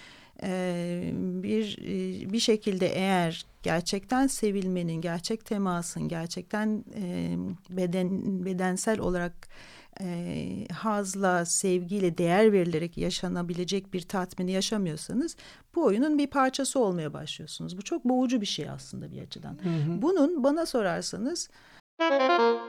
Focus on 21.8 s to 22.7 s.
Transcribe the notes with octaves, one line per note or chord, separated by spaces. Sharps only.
E4
C#4
C4
F4
A#3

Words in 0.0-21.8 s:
e, bir e, bir şekilde eğer gerçekten sevilmenin gerçek temasın gerçekten e, beden bedensel olarak e, hazla, sevgiyle, değer verilerek yaşanabilecek bir tatmini yaşamıyorsanız bu oyunun bir parçası olmaya başlıyorsunuz. Bu çok boğucu bir şey aslında bir açıdan. Hı hı. Bunun bana sorarsanız